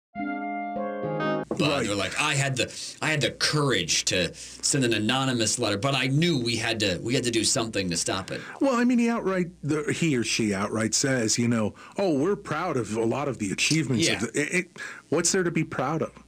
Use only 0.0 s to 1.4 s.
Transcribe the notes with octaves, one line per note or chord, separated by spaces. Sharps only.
G#3 C4 D4 F5
F5
G#3 C5 C#5
D#3 F3 G#4 F5
G#3 C4 C#4 D#4 F#4 G#4 C5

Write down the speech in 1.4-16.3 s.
But Right. they're like, I had the I had the courage to send an anonymous letter, but I knew we had to we had to do something to stop it. Well, I mean, he outright, the, he or she outright says, you know, oh, we're proud of a lot of the achievements. Yeah. Of the, it, it, what's there to be proud of?